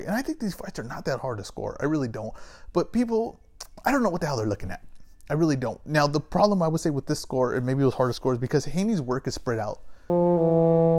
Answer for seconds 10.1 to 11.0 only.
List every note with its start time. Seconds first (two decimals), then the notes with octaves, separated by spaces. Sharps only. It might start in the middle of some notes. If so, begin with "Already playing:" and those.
Already playing: F3
10.37 E3